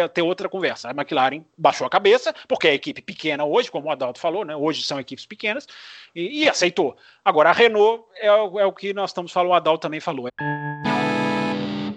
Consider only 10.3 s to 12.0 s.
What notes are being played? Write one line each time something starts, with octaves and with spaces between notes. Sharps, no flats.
D3 A5 G#6
G#3 B3 D4 E4 A4 G#5